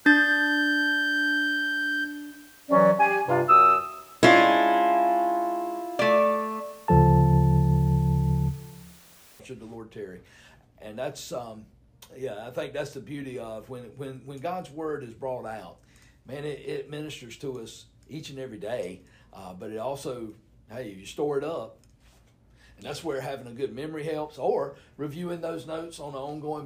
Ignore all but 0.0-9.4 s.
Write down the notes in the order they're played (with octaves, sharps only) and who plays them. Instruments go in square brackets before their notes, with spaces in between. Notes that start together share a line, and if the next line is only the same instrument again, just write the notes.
[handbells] D4 A6 [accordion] G6
[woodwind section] C3 E3 F#3 C#4 D5
G4 G#5
G2 C3 F4
F#2 D#6 E6
[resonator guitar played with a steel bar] G#3 C#4 D4 [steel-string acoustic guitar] E4 F4
[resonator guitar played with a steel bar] A3 D5
[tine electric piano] D2 C#3 F3 A4 A5